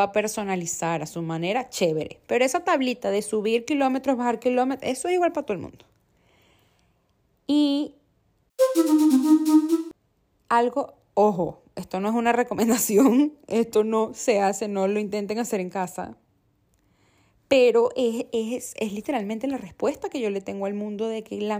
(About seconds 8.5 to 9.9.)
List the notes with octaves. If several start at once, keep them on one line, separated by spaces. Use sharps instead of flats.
C5
E4
D#4
D#4
C4
D#4
D#4
E4